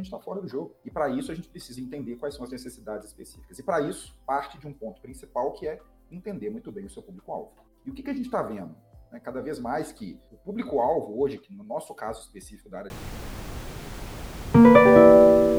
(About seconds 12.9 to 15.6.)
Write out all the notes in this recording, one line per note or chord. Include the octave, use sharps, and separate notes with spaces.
A#3
B4
D5
G4
E4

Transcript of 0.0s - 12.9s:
gente está fora do jogo. E para isso a gente precisa entender quais são as necessidades específicas. E para isso, parte de um ponto principal que é entender muito bem o seu público-alvo. E o que, que a gente está vendo? Né, cada vez mais que o público-alvo hoje, que no nosso caso específico da área